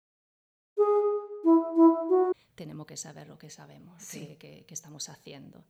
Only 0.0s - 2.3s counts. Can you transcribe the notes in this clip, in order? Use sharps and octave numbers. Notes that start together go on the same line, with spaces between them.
G#4
E4
E4
F#4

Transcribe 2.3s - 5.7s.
tenemos que saber lo que sabemos, que, estamos haciendo.